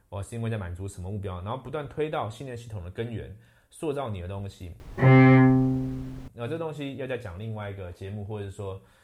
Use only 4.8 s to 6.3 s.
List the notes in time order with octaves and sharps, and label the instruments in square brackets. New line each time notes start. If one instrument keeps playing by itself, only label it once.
[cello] C3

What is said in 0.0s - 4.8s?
我是因为在满足什么目标？然后不断推到信念系统的根源，塑造你的东西。